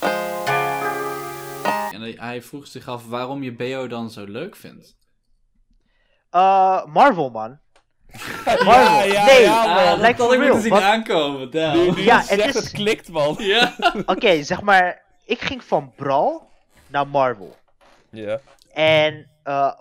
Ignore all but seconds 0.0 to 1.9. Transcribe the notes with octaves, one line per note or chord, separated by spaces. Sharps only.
F3 G#3 C5
C#3 F4 F#5 G#5 A5 D6
G4 G#4
G#3 A5 A#5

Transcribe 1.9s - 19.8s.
En hij- hij vroeg zich af waarom je BO dan zo leuk vindt. Eh, Marvel, man. Ja, Marvel. ja, Nee, ja, man. like dat ik real, zien wat- aankomen, Nu, damn. nu Ja, het is- het klikt, man. Ja. Oké, zeg maar, ik ging van Brawl naar Marvel. Ja. En eh,